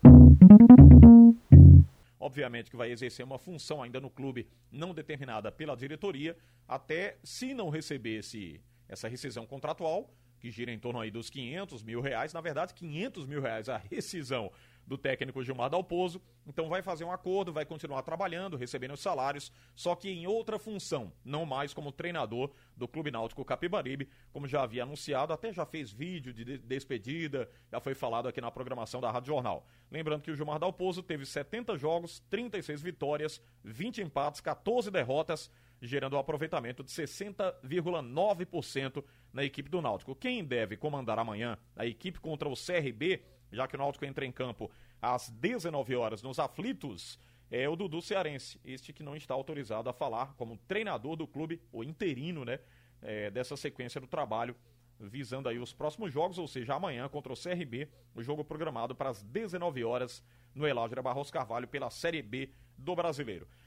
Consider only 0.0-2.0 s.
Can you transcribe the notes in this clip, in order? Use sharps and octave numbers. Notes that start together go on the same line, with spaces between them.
D#2 C#3 B3
F#3
G#3
A#3
B3
D#2 C#3 C#4
B3
A#3
F2 C#3